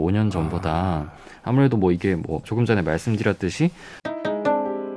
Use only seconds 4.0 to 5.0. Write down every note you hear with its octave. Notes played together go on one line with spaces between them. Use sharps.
D#4 E4
G#3 D#4
C4 D4
G4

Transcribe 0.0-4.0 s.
5년 전보다. 아. 아무래도 뭐 이게 뭐 조금 전에 말씀드렸듯이